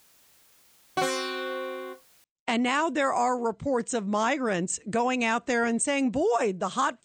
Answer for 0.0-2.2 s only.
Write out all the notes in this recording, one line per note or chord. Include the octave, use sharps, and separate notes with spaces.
C4 F#4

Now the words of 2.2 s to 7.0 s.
And now there are reports of migrants going out there and saying, boy, the hot